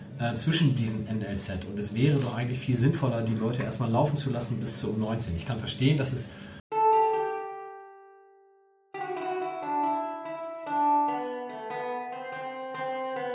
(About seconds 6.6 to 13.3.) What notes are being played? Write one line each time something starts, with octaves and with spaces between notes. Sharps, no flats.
A4
G4
G4
G4
F#4
E4
F#4
E4
D4
E4
E4
D4
B3
A3
B3
C4
C4
C4
B3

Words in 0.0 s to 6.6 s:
äh, zwischen diesen NLZ. Und es wäre doch eigentlich viel sinnvoller, die Leute erstmal laufen zu lassen bis zu U19. Ich kann verstehen, dass es